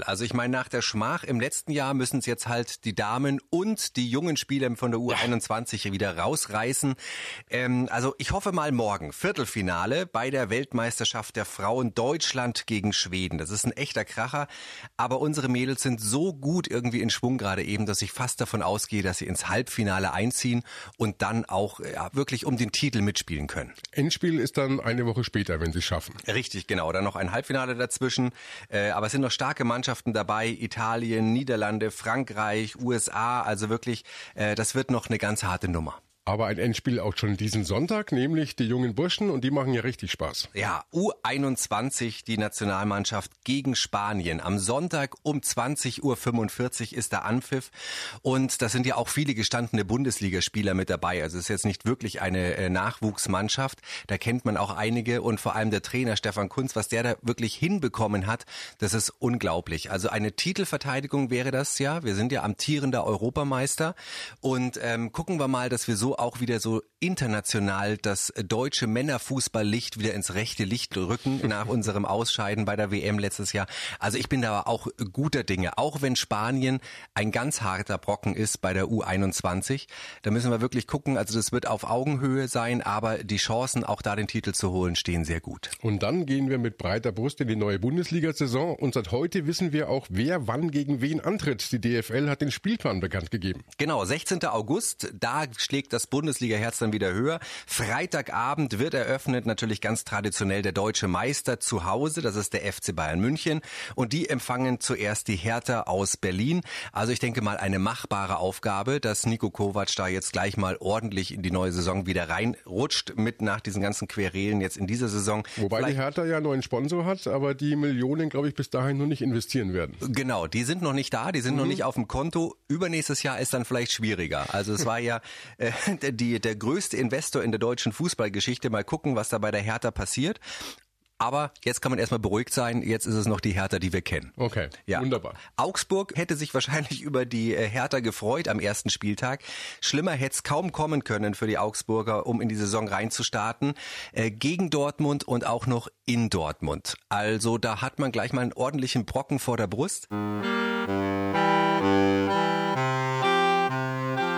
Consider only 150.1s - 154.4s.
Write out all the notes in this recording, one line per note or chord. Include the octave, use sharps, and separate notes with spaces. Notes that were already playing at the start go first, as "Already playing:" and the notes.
Already playing: G#2
G3 A#3
G2
E3 G3
G2
E3 G3
C3
F3 C4 G4
C3
F3 C4 G4